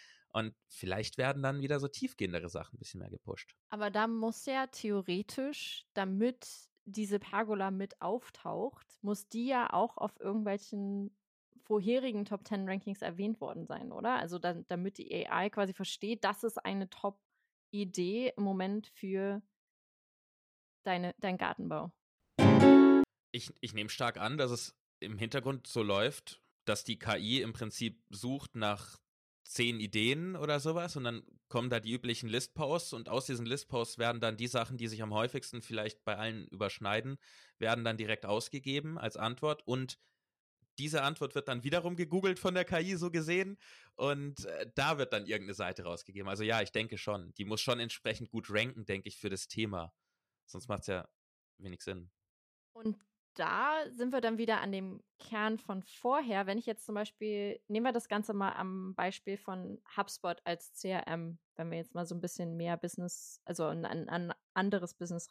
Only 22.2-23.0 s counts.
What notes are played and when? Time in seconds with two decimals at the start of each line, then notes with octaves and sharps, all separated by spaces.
22.39 A2 C#3 G3 A3 C4 E4
22.60 C#4 E4 F#4 A4 C#5